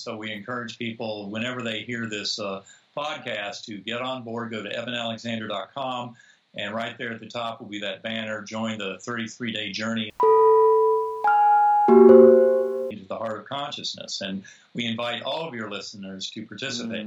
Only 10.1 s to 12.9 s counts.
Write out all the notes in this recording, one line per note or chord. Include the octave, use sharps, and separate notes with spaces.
A4 B5
G#5 F6
A#3 F#4 G4
C5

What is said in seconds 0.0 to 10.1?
So we encourage people whenever they hear this uh, podcast to get on board. Go to ebenalexander.com. And right there at the top will be that banner, join the 33 day journey